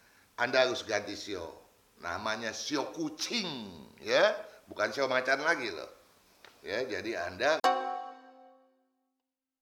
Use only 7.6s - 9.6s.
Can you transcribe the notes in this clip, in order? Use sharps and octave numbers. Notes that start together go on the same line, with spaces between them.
C4 F#4